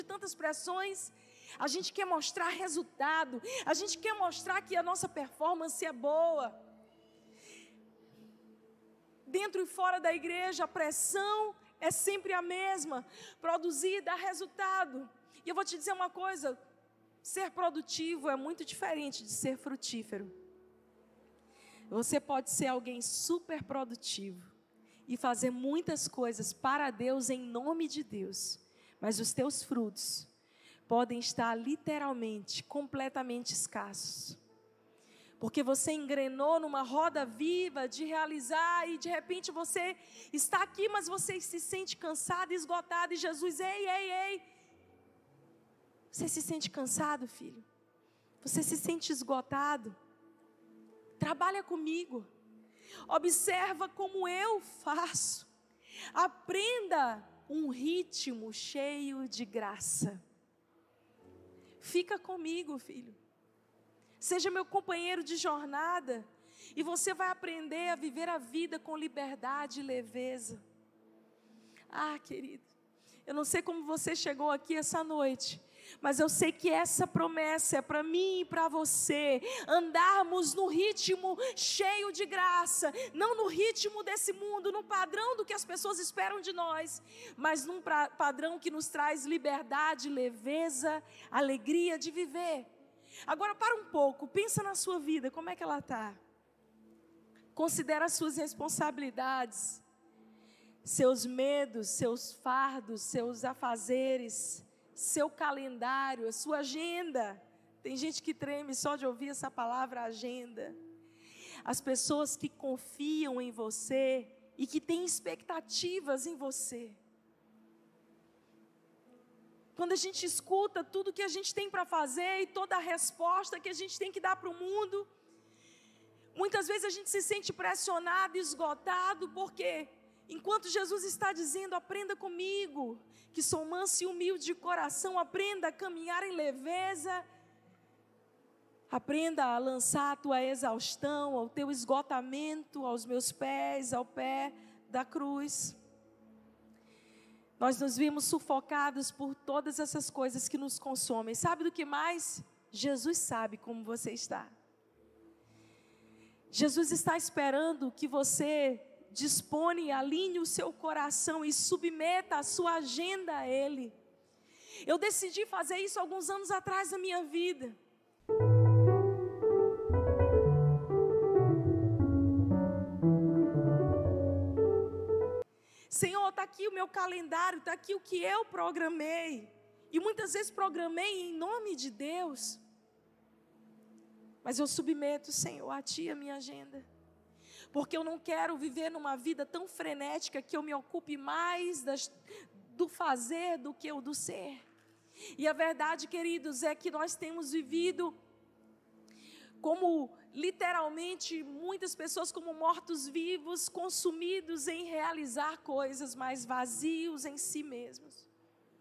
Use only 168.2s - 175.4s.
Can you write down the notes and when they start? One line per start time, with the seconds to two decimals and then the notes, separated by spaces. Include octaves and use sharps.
168.29 A4
168.40 A2 B4
168.65 B4
168.87 F#4
168.91 G4
169.42 A4
169.50 G4
169.59 A4
169.89 E2
169.93 F#2 B4
170.07 E2 C#5
170.19 F#2 B4
170.32 E2 A4
170.45 D3
170.90 G4
170.97 A4
171.10 A4
171.22 G4
171.35 B2 F#4
171.48 C#3 E4
171.66 G2
171.82 A2
171.99 F#2 C#4
172.12 F#2
172.25 F#2
172.39 G2
172.50 F#3 D4
173.02 E3 E4
173.28 D4
173.35 E4
173.42 D4
173.54 D3 D4
173.64 C#3
173.67 D3 D4
173.79 F#4
173.88 F#2
173.93 D5
174.05 F#2 C#5
174.57 A4
174.65 G4
174.72 A4
175.08 A4
175.21 B4